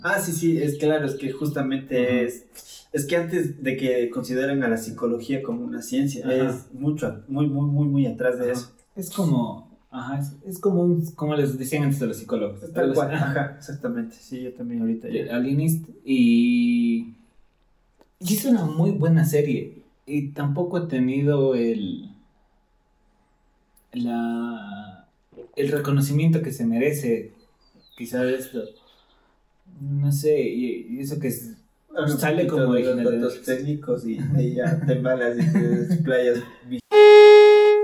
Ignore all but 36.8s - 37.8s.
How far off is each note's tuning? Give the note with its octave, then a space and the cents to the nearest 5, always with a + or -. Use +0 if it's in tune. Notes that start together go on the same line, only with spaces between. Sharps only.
G#4 +15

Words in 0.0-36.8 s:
Ah, sí, sí, es claro, es que justamente Ajá. es... Es que antes de que consideren a la psicología como una ciencia, Ajá. es mucho, muy, muy, muy, muy atrás de Ajá. eso. Es como... Ajá, es, es como, un- como les decían antes de los psicólogos. Tal cual, ajá, exactamente. Sí, yo también ahorita ya. alienista y y es una muy buena serie y tampoco ha tenido el la el reconocimiento que se merece quizá de esto no sé y, y eso que es Sale como de los datos técnicos y ahí ya te embalas y te desplayas.